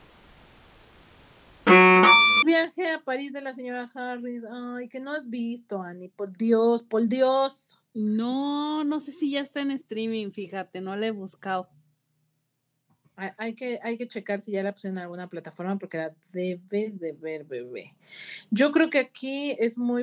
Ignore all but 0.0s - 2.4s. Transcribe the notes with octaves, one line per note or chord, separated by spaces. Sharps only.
F#3
D6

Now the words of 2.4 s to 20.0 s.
viaje a París de la señora Harris. Ay, que no has visto, Annie. Por Dios, por Dios. No, no sé si ya está en streaming, fíjate, no la he buscado. Hay, hay que, hay que checar si ya la puse en alguna plataforma porque la debes de ver, bebé. Yo creo que aquí es muy